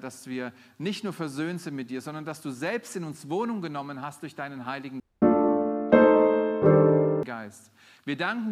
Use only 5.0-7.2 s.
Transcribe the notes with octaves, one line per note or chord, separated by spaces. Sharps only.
A3 D4 F4 A4
A3 D#4 A4 C5
D#3 G3 D4 A4 C5